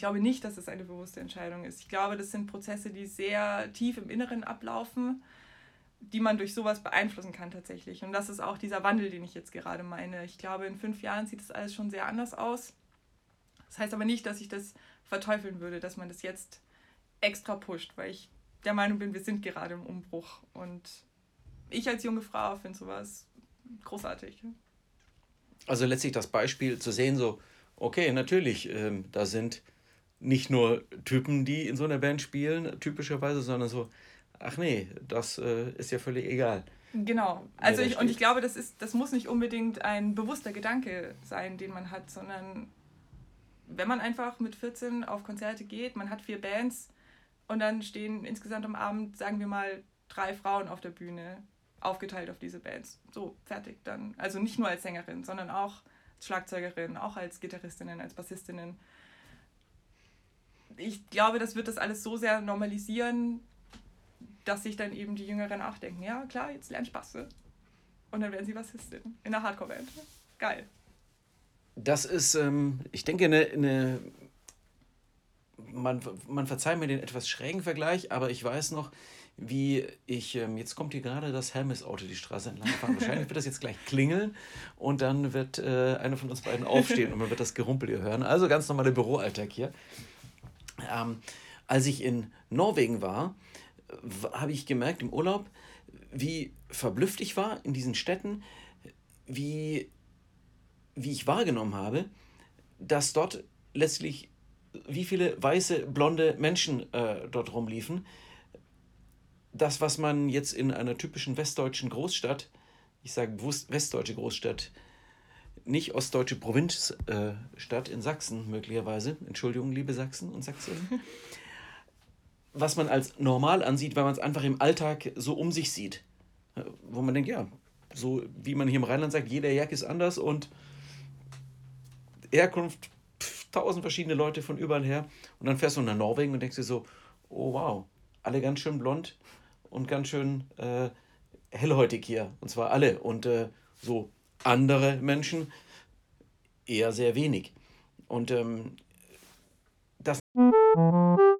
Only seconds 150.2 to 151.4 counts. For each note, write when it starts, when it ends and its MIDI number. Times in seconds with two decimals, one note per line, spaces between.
150.38 150.49 59
150.52 150.73 69
150.76 150.88 52
150.91 151.12 53
151.17 151.31 67